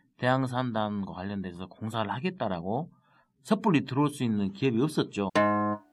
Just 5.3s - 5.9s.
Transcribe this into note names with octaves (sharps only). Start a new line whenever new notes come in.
G#2